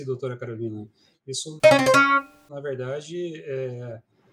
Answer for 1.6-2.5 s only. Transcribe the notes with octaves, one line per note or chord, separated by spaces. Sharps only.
D#4
C#4
C4
C5
C#4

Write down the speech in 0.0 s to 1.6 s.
doutora Carolina, isso,